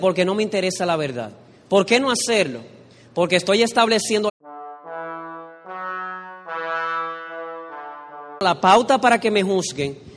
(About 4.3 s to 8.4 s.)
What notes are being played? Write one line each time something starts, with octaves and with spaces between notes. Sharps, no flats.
D3
E3
F#3
E3
E3
D3
D3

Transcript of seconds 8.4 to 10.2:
la pauta para que me juzguen